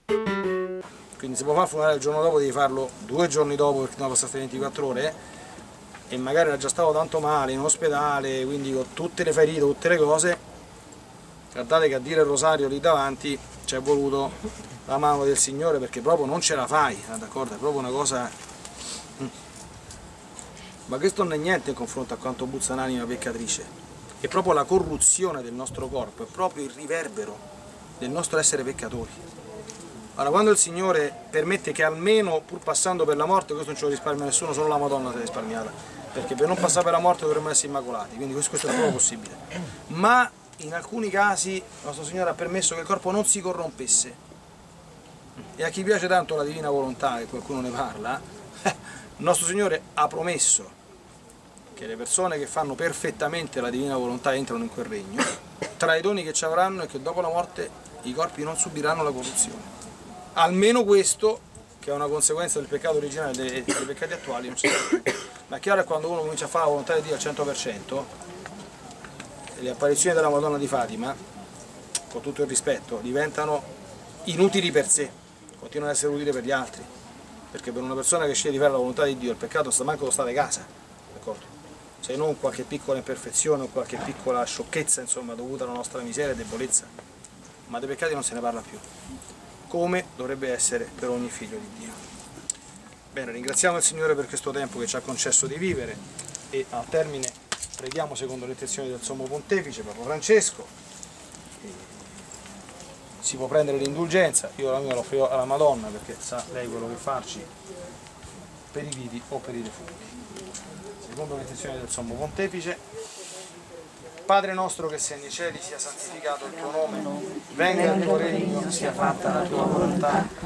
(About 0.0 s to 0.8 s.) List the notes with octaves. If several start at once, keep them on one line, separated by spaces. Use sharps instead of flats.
A3 G#4
G3 G4
F#3 F#4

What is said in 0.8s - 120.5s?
quindi si può fare funerale il giorno dopo, devi farlo due giorni dopo perché non passate 24 ore, e magari era già stato tanto male in ospedale, quindi con tutte le ferite, tutte le cose, guardate che a dire il rosario lì davanti ci è voluto la mano del Signore perché proprio non ce la fai, ah, d'accordo? È proprio una cosa... Mm. Ma questo non è niente in confronto a quanto buzza un'anima peccatrice, è proprio la corruzione del nostro corpo, è proprio il riverbero del nostro essere peccatori. Allora, quando il Signore permette che almeno, pur passando per la morte, questo non ce lo risparmia nessuno, solo la Madonna si è risparmiata, perché per non passare per la morte dovremmo essere immacolati, quindi questo è proprio possibile. Ma in alcuni casi il nostro Signore ha permesso che il corpo non si corrompesse. E a chi piace tanto la divina volontà, e qualcuno ne parla, il nostro Signore ha promesso che le persone che fanno perfettamente la divina volontà entrano in quel regno, tra i doni che ci avranno è che dopo la morte i corpi non subiranno la corruzione. Almeno questo, che è una conseguenza del peccato originale e dei, dei peccati attuali, non si sa. Ma è chiaro che quando uno comincia a fare la volontà di Dio al 100%, le apparizioni della Madonna di Fatima, con tutto il rispetto, diventano inutili per sé, continuano ad essere utili per gli altri, perché per una persona che sceglie di fare la volontà di Dio il peccato sta manco lo sta di casa, d'accordo? Se non qualche piccola imperfezione o qualche piccola sciocchezza, insomma, dovuta alla nostra miseria e debolezza, ma dei peccati non se ne parla più, come dovrebbe essere per ogni figlio di Dio. Bene, ringraziamo il Signore per questo tempo che ci ha concesso di vivere e al termine preghiamo secondo le intenzioni del Sommo Pontefice, Papa Francesco, si può prendere l'indulgenza, io la mia l'offro alla Madonna perché sa lei quello che farci per i vivi o per i defunti. Secondo le intenzioni del Sommo Pontefice, Padre nostro che sei nei cieli, sia santificato il tuo nome, venga il tuo regno, sia fatta la tua volontà,